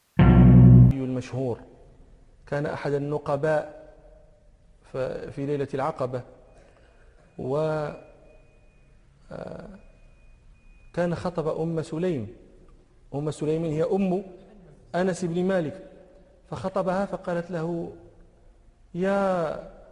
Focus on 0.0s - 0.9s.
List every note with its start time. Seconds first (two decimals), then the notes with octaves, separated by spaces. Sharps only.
0.19 B1 B2 F3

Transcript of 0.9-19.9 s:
المشهور كان أحد النقباء في ليلة العقبة و آه، كان خطب أم سليم. أم سليم هي أم أنس بن مالك. فخطبها فقالت له يا